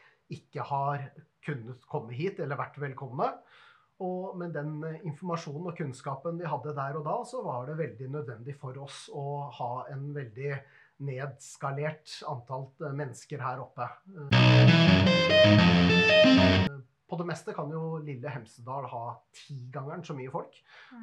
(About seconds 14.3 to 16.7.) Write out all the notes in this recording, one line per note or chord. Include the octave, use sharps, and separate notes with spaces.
B1
E3
F#2
C5
D#5
G#2
F2
A4
D#5
C4
F#2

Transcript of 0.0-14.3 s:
ikke har kunnet komme hit eller vært velkomne. Og med den informasjonen og kunnskapen vi hadde der og da, så var det veldig nødvendig for oss å ha en veldig nedskalert antall mennesker her oppe.